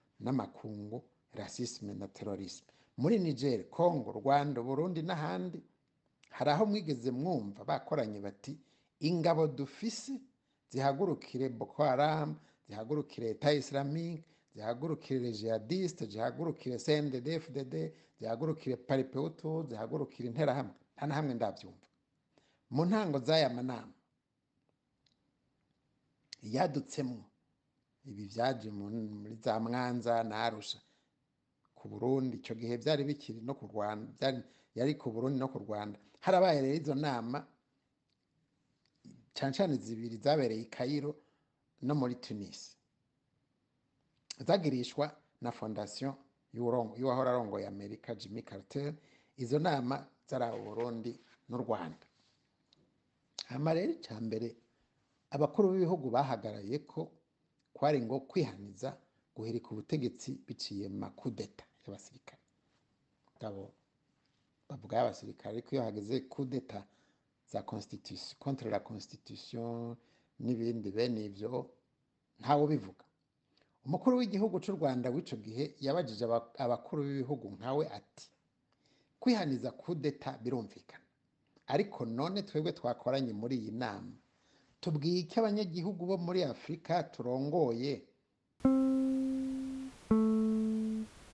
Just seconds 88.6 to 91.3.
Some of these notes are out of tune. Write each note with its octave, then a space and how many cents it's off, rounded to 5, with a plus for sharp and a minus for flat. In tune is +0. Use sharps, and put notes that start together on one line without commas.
C4 +20
A3 -5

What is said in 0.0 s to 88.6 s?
n'amakungu rasisme na terorisme. Muri niger congo rwanda burundi n'ahandi hari aho mwigeze mwumva bakoranye bati ingabo dufise zihagurukire boko haram zihagurukire leta islamique zihagurukire jihadiste zihagurukire cndd fdd zihagurukire paripeutu zihagurukire interahamwe. Nta na hamwe ndabyumva. Mu ntango z'aya manama yadutsemo ibi byaje muri za mwanza na arusha. Ku burundi icyo gihe byari bikiri no ku rwanda yari ku burundi no ku rwanda. Harabaye rero izo nama cyane cyane zibiri zabereye i kayiro no muri tunisi zagirishwa na fondasiyo y'uwahora arongoye amerika jimmy carter. Izo nama zari abo burundi n'u rwanda. Hama rero icya mbere abakuru b'ibihugu bahagarariye ko kwari ngo kwihaniza guhirika ubutegetsi biciye mu makudeta y'abasirikare. Ngabo bavuga y'abasirikare ariko iyo hageze kudeta za constitution contre la constitution n'ibindi bene ivyo ntawe bivuga umukuru w'igihugu cy'u rwanda w'ico gihe yabajije abakuru b'ibihugu nkawe ati kwihaniza kudeta birumvikana. Ariko none twebwe twakoranye muri iyi nama. Tubwiye ko abanyagihugu bo muri afurika turongoye